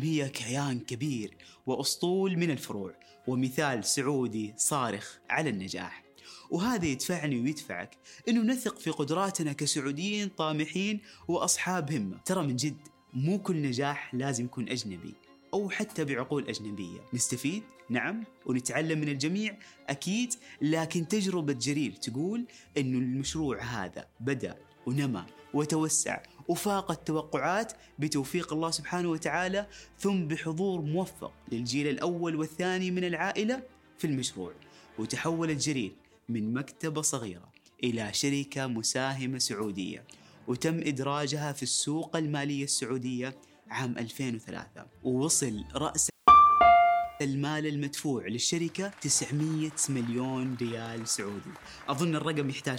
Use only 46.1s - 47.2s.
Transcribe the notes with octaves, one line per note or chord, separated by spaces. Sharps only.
D6
F5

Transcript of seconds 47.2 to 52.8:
المال المدفوع للشركة 900 مليون ريال سعودي. أظن الرقم يحتاج